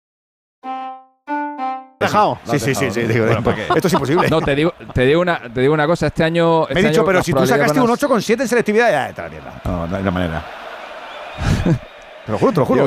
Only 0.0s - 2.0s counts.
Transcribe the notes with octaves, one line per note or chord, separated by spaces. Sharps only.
C4
D4
C4